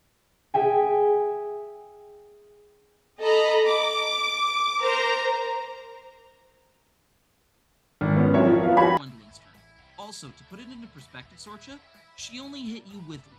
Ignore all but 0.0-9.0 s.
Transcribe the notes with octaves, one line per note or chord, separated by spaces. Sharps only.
G#4 E5 G5 G#5
A4 D#5 A#5 B5
D6
A#4 C5 A#5
G#1
B3 C#4
F#3 C4 A#4 C#5 E5
F3
B3 F5
F#4 G4 C#5 G#5 B5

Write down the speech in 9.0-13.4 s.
Gwendolyn's turn. Also, to put it into perspective, Sorcha, she only hit you with